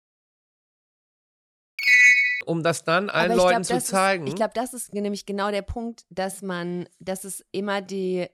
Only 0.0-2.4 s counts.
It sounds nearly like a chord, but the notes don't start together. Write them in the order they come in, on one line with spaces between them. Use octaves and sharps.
C#7 D#7 B6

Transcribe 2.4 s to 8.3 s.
um das dann allen Leuten glaub, zu zeigen? Ist, ich glaube, das ist nämlich genau der Punkt, dass man, dass es immer die,